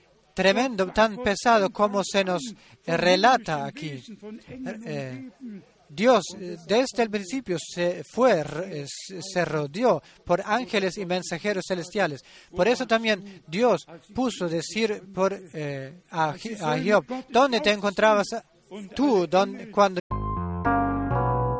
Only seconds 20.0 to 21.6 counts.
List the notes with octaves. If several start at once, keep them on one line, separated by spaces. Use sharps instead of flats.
G#1 C6
F2
G1 A#3 C#4
A#1 B2 B3 C#4